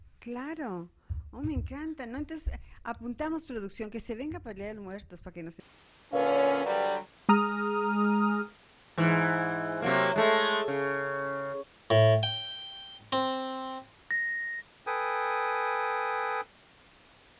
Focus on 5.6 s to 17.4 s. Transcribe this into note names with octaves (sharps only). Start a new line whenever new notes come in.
A#2 D3 C#4 A#4 B4 F5
D3 F#3 G3
G#3 G#4 A#5 D#6 F6
G#2 E3
C3 F#3 A#3
G#3 A3
C#3
A2
G5
C4
A#6
A4 B4 G5 G#5 D#6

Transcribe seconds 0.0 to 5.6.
Claro. Oh, me encanta, ¿no? Entonces, apuntamos producción, que se venga para el Día de los Muertos, para que nos